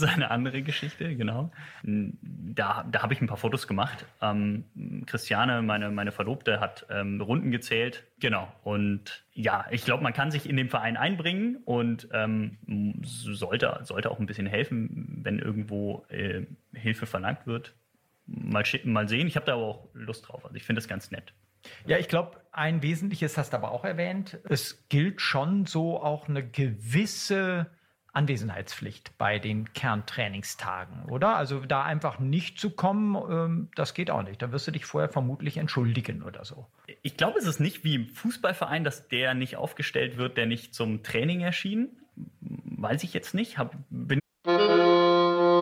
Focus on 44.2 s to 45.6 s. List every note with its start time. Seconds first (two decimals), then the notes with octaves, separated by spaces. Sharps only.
44.47 F3
44.58 G#3
44.68 F3
45.36 F3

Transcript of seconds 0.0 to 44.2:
eine andere Geschichte, genau. Da, da habe ich ein paar Fotos gemacht. Ähm, Christiane, meine, meine Verlobte, hat ähm, Runden gezählt. Genau. Und ja, ich glaube, man kann sich in den Verein einbringen und ähm, sollte, sollte auch ein bisschen helfen, wenn irgendwo äh, Hilfe verlangt wird. Mal, mal sehen. Ich habe da aber auch Lust drauf. Also ich finde das ganz nett. Ja, ich glaube, ein wesentliches hast du aber auch erwähnt. Es gilt schon so auch eine gewisse Anwesenheitspflicht bei den Kerntrainingstagen, oder? Also da einfach nicht zu kommen, ähm, das geht auch nicht. Da wirst du dich vorher vermutlich entschuldigen oder so. Ich glaube, es ist nicht wie im Fußballverein, dass der nicht aufgestellt wird, der nicht zum Training erschien. Weiß ich jetzt nicht, hab, bin